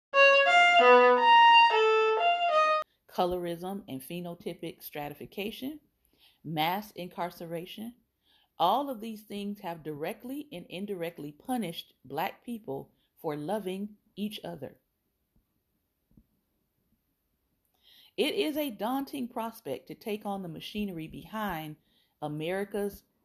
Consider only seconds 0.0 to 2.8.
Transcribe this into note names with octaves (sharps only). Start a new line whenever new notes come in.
C#5
F5
B3
A#5
A4
F5
D#5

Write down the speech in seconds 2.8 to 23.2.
colorism and phenotypic stratification, mass incarceration. All of these things have directly and indirectly punished black people for loving each other. It is a daunting prospect to take on the machinery behind America's